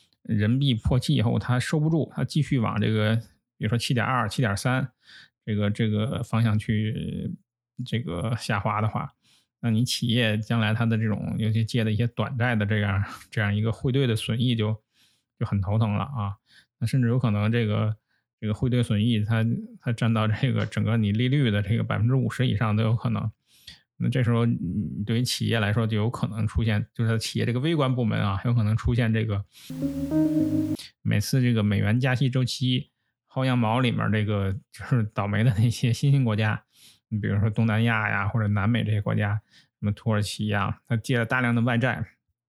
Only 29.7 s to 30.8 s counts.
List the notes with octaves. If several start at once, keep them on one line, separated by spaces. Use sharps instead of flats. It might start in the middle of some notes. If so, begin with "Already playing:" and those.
Already playing: D#3 C4
D#2 C#4
D#3 D#4
D4
G#2 C4